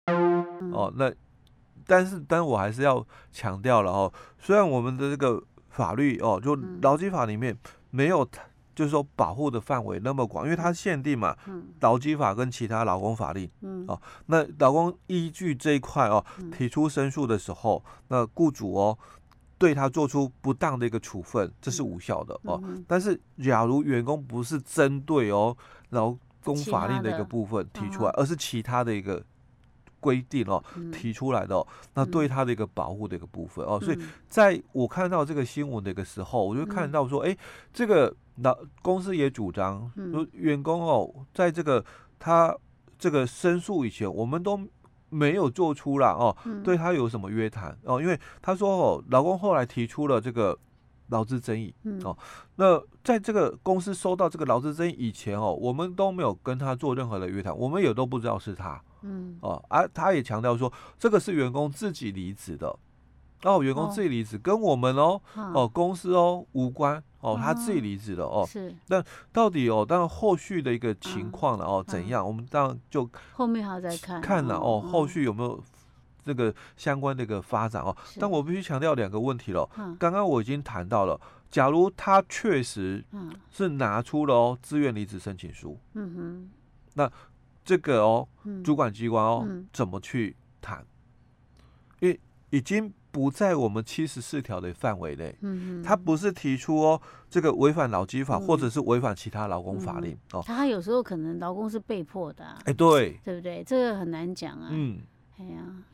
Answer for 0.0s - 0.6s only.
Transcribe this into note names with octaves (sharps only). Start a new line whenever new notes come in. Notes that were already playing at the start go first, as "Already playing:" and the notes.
F3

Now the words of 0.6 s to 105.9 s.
哦，那但是，但我还是要强调了哦。虽然我们的这个法律哦，就劳基法里面没有。就是说，保护的范围那么广，因为它限定嘛，劳基法跟其他劳工法令，嗯，哦，那劳工依据这一块哦，提出申诉的时候，那雇主哦，对他做出不当的一个处分，这是无效的哦。但是，假如员工不是针对哦劳工法令的一个部分提出来，而是其他的一个。规定哦，提出来的哦，那对他的一个保护的一个部分哦，所以在我看到这个新闻的一个时候，我就看到说，哎，这个那公司也主张说，员工哦，在这个他这个申诉以前，我们都没有做出来哦，对他有什么约谈哦，因为他说哦，老公后来提出了这个劳资争议、嗯、哦。那在这个公司收到这个劳资争议以前哦，我们都没有跟他做任何的约谈，我们也都不知道是他。嗯哦，而、啊、他也强调说，这个是员工自己离职的，哦，员工自己离职、哦、跟我们哦哦公司哦无关哦，他自己离职的哦。是。那到底哦，当然后续的一个情况了哦，怎样？啊、我们当然就后面还要再看看了哦，后续有没有？这个相关的一个发展哦，但我必须强调两个问题了。刚刚我已经谈到了，假如他确实是拿出了哦自愿离职申请书，嗯哼，那这个哦主管机关哦怎么去谈？因为已经不在我们七十四条的范围内，嗯哼，他不是提出哦这个违反劳基法或者是违反其他劳工法令哦，他有时候可能劳工是被迫的，哎，对，对不对？这个很难讲啊，嗯。哎呀，